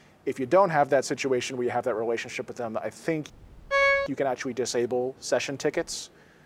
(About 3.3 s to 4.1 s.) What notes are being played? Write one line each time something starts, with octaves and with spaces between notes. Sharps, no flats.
C#5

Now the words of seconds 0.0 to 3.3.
If you don't have that situation where you have that relationship with them, I think